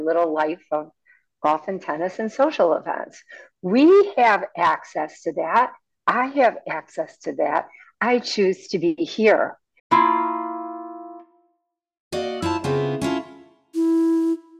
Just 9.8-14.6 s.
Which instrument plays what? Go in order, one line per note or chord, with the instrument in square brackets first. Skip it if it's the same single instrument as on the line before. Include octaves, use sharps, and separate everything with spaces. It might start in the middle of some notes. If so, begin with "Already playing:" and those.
[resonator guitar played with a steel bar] A#3 E4 F4
[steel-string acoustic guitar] A#3 F#4 D5 D#5
E4 F4 C5 A5
C#3 B3 C4 E4 F4
C#4 E4 F4 A4
[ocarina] E4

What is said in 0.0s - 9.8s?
little life of golf and tennis and social events. We have access to that. I have access to that. I choose to be here